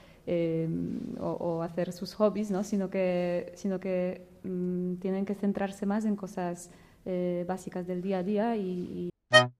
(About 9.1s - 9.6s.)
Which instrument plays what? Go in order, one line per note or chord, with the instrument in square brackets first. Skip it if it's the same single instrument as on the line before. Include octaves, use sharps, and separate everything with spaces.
[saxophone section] B2 D#5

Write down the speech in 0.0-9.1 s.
eh, o, o hacer sus hobbies, ¿no? sino que, sino que mm, tienen que centrarse más en cosas eh, básicas del día a día y,